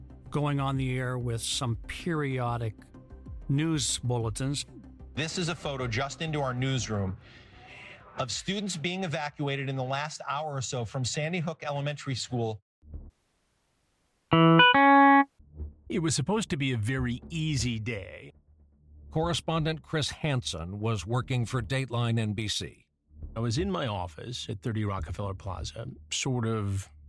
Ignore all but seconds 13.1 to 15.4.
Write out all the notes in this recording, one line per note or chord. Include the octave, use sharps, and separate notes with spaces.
E3
B4
C#4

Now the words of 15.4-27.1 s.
It was supposed to be a very easy day. Correspondent Chris Hansen was working for Dateline NBC. I was in my office at 30 Rockefeller Plaza, sort of